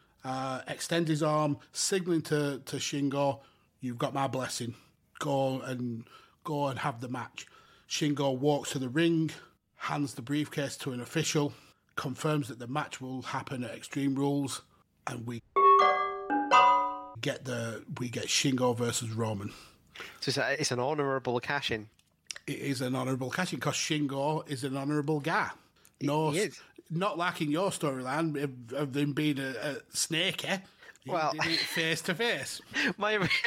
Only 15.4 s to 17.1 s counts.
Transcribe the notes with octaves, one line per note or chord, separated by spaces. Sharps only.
G4
D5 F#5 D6
D4
C#5 F#5 B5 C6 D#6